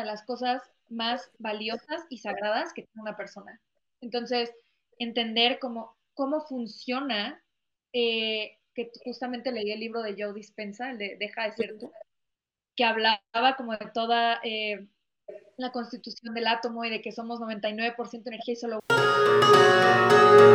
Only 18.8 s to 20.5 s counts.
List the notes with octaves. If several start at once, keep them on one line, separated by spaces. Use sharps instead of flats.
A#4
F#3 G#4
A#2
G#4
F#3 F#4
A#2
F#3 G#4
A#2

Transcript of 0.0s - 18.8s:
las cosas más valiosas y sagradas que tiene una persona. Entonces, entender cómo, cómo funciona, eh, que justamente leí el libro de Joe Dispensa, el de Deja de ser tú, que hablaba como de toda eh, la constitución del átomo y de que somos 99% energía y solo